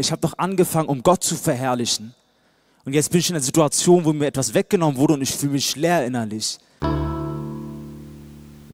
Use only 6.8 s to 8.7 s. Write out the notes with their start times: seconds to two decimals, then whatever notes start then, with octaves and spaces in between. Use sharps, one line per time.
6.82 D2 E4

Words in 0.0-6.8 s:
Ich habe doch angefangen, um Gott zu verherrlichen. Und jetzt bin ich in einer Situation, wo mir etwas weggenommen wurde und ich fühle mich leer innerlich.